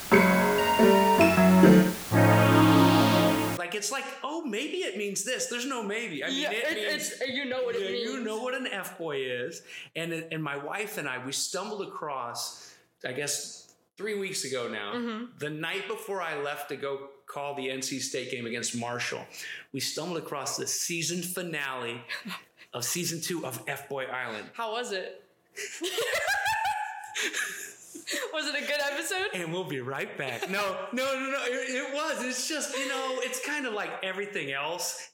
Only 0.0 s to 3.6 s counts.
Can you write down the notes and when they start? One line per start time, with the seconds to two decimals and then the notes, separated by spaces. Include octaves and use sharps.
0.12 F#1 F#3 G#3 C#7
0.58 A#5
0.79 G3 A3
1.18 F#2 E4 E7
1.37 F#3
1.63 D#3 F3 F#3 A3
2.11 A2 F3 C#4 D#4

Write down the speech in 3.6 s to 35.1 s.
Like it's like, oh, maybe it means this. There's no maybe. I mean, yeah, it it, means it's you know what it Yeah, means. you know what an F boy is. And and my wife and I we stumbled across, I guess three weeks ago now, Mm-hmm. the night before I left to go call the NC State game against Marshall, we stumbled across the season finale of season two of F Boy Island. How was it? was it a good episode? And we'll be right back. No, no, no, no. It, it was. It's just, you know, it's kind of like everything else.